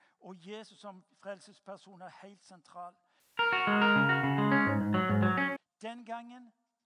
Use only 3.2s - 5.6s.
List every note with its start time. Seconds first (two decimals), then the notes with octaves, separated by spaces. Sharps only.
3.39 A#4
3.53 F#4
3.67 G#3
3.82 A#4
3.96 C#3
4.09 F#4
4.24 C#3
4.38 G#3
4.52 C#4
4.66 G#2
4.81 G#2
4.94 F#3
5.09 G#2
5.23 F#3
5.38 C#4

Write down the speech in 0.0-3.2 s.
og Jesus som frelsesperson er helt sentral.